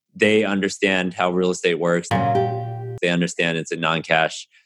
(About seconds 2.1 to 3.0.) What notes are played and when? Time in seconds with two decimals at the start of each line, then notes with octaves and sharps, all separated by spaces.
2.11 A#2 C#3 F#3 C#4
2.35 G4